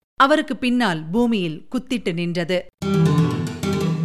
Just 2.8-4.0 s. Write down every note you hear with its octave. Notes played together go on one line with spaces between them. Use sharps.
G3
E3
D3
B2
A2
A2
G3
D3
E3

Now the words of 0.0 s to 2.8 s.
அவருக்கு பின்னால் பூமியில் குத்திட்டு நின்றது.